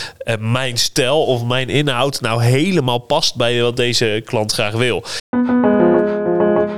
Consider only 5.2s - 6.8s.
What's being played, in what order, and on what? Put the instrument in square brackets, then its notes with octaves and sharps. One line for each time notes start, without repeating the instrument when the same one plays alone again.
[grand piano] B3
B3
G#3
F3
G#3
F3
G#3
G#3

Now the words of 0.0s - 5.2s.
eh, mijn stijl of mijn inhoud nou helemaal past bij wat deze klant graag wil.